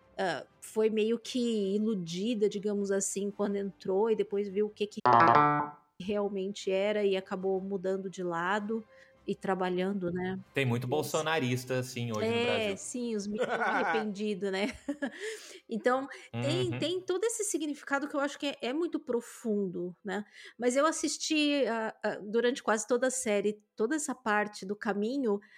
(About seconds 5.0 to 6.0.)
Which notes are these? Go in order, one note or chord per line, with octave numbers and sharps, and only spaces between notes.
B2
A#2
E3
A#2
D3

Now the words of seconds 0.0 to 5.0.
uh, foi meio que iludida, digamos assim, quando entrou e depois viu o que, que